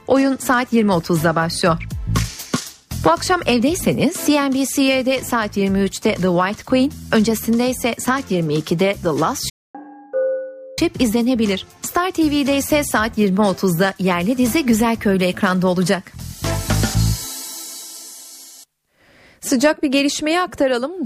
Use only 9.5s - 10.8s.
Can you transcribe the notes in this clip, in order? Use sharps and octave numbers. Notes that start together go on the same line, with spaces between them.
D4
A4 C5